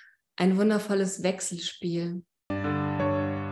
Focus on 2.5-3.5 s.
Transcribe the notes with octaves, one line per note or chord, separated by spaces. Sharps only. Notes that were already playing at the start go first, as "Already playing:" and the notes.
Already playing: G2 D5
D3
G2 C#5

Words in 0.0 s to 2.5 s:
ein wundervolles Wechselspiel.